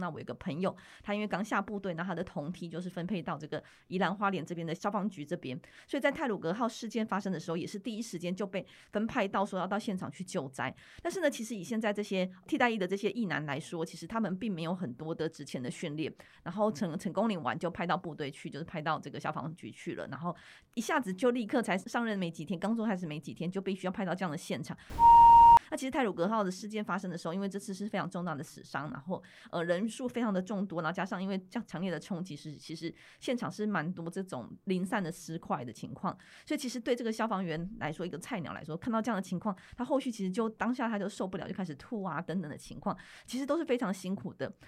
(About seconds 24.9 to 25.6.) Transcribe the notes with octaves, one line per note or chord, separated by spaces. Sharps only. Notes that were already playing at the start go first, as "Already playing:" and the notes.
A#5